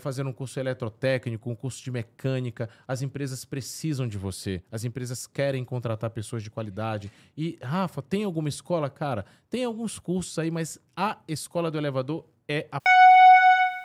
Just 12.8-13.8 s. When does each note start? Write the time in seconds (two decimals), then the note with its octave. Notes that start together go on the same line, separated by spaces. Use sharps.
12.86 F#5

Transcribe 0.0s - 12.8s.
fazer um curso eletrotécnico, um curso de mecânica. As empresas precisam de você. As empresas querem contratar pessoas de qualidade. E, Rafa, tem alguma escola? Cara, tem alguns cursos aí, mas a escola do elevador é a